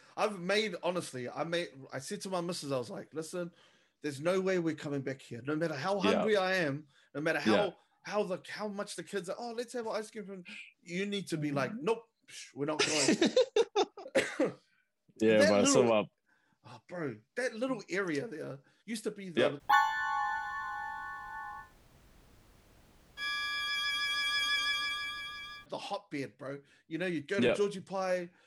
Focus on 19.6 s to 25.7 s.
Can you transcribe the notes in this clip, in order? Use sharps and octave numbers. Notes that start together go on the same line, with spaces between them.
G#5 A5 C6 C#6 F#6 A6
D6 G#6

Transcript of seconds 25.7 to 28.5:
the hotbed, bro. You know, you'd go to Yeah. Georgie Pie